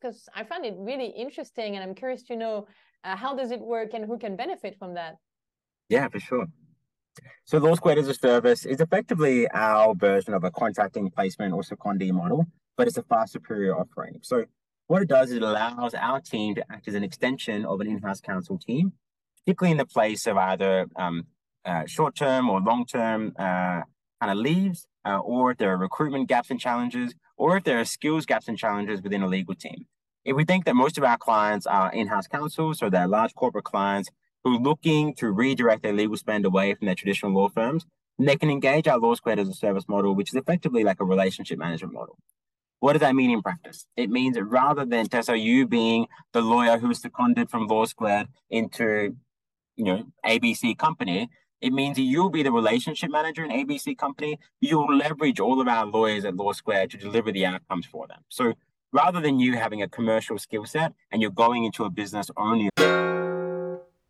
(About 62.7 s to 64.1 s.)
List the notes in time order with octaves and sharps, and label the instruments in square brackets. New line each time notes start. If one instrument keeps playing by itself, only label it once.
[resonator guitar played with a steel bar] F3 C#4 F#4 A#4 C5 D#5